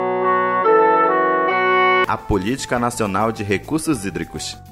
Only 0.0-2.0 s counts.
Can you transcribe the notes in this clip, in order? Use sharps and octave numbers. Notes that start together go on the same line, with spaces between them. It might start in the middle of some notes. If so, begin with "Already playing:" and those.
Already playing: B2 F#3
F#4
F#2 E3 A4
F#4
B2 F#3 F#4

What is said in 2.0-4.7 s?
a Política Nacional de Recursos Hídricos.